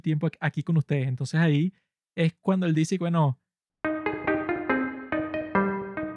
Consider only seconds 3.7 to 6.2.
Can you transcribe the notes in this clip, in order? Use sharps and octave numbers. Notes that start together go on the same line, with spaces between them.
D#4
G#4
D#4 G4
F4
C4 G#4
D#4 D5
D#5
G3 C5
D#4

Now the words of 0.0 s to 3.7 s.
tiempo aquí con ustedes. Entonces ahí es cuando él dice, bueno,